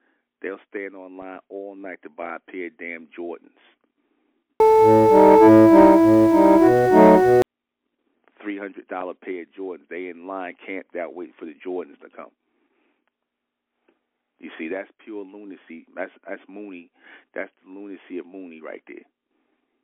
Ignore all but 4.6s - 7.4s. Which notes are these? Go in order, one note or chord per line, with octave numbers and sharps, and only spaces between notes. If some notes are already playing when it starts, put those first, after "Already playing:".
Already playing: A4
A2
G3 D#4
A2 E4
G3 D#4
A2
G3 D#4
B2 F#4
F#3 A3 D#4
B2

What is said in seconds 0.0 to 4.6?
They'll stand online all night to buy a pair of damn Jordans.